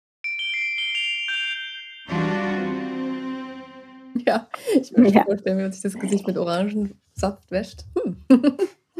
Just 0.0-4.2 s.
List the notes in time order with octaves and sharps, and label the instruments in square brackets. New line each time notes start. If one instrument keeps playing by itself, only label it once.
[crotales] D7
G7
C7
G7
F7
G6
[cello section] E3 G3 D4 F4 F#4
C4